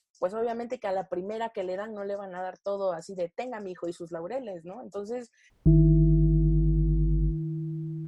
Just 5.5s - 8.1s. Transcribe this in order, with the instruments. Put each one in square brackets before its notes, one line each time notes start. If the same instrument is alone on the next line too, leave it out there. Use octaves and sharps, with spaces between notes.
[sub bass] G1 [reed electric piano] D#3 E4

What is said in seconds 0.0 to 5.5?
pues obviamente que a la primera que le dan no le van a dar todo así de tenga mi hijo y sus laureles, ¿no? Entonces,